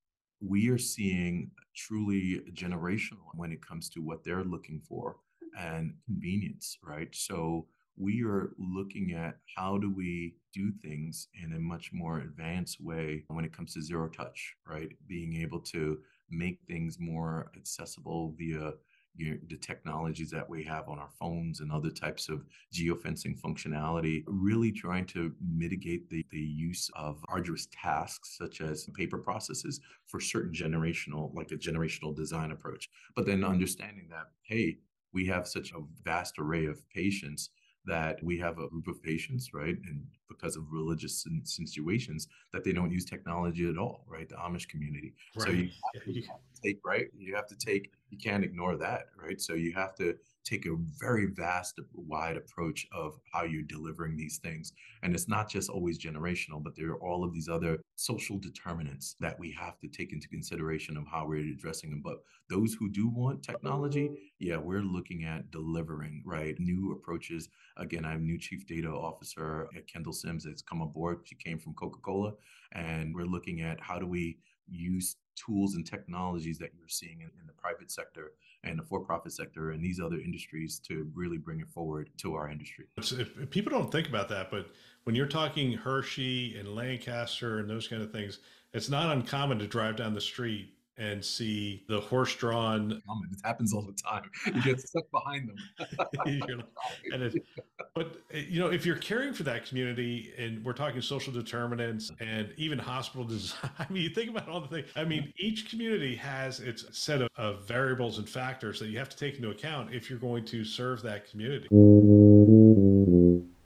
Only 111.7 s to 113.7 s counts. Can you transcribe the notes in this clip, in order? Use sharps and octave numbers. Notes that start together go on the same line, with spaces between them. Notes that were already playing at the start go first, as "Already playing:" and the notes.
Already playing: G#2
G#2
A2
G2
F2